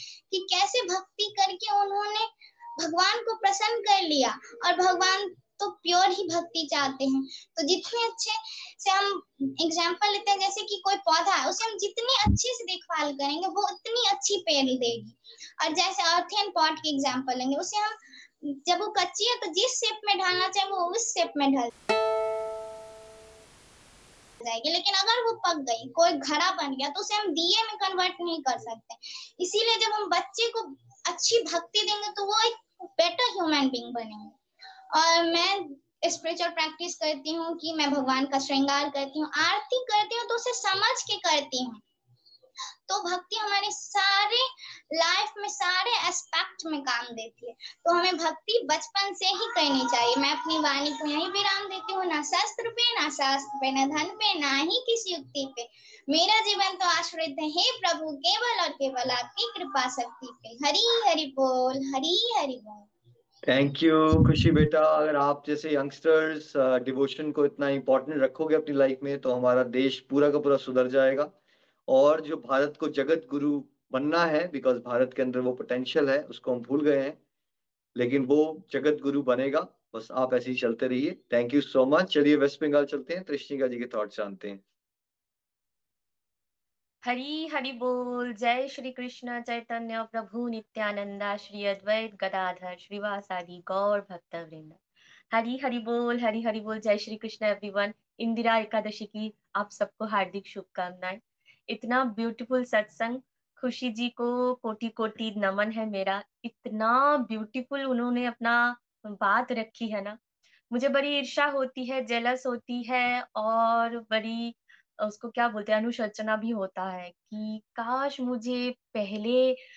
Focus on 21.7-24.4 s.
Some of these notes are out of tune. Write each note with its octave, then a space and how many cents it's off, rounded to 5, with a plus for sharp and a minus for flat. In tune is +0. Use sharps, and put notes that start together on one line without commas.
A4 -5 E5 +0